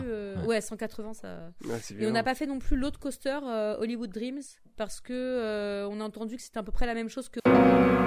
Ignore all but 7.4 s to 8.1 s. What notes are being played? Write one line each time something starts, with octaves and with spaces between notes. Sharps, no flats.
C2 A#2 F#3 B3
A#3